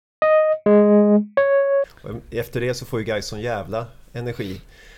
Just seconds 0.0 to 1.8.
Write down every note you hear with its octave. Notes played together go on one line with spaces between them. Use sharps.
D#5
G#3
C#5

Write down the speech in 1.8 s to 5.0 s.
Och efter det så får ju Gais sån jävla energi